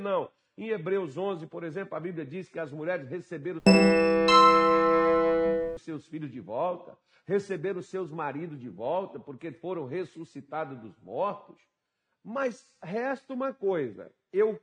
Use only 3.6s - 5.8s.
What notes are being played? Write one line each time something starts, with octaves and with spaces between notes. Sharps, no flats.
E3 G3 E7
C6 E6